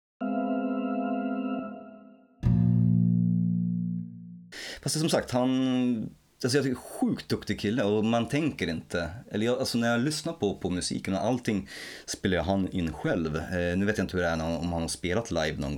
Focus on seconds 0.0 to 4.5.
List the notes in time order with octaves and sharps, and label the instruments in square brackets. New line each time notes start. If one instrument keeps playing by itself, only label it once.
[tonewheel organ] G#3 B3 C4 E5 F5
[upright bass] A#2 F3